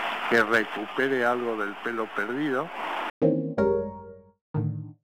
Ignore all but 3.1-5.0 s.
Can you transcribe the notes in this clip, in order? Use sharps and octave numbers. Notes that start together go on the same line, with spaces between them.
D#3 E3 A#3 C4 C#4
G#1 F#2 G3 G#3 A#4 C#5
A2 D3 D#3